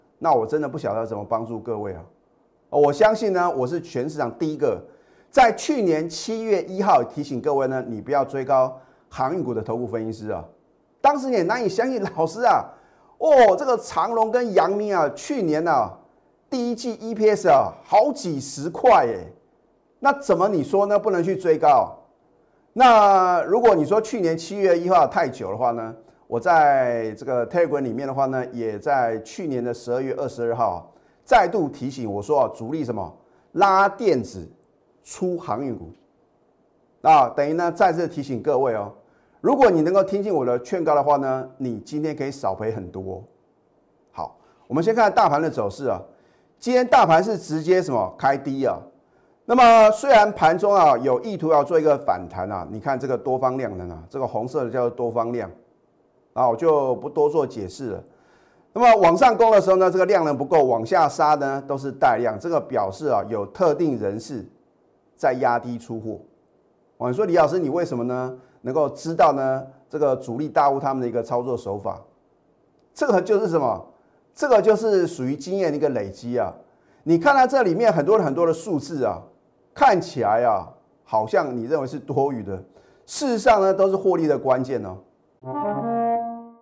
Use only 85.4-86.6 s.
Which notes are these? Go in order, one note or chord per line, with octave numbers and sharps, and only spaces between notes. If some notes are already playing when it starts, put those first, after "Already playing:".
C3
D4
G#3
C#3
A#3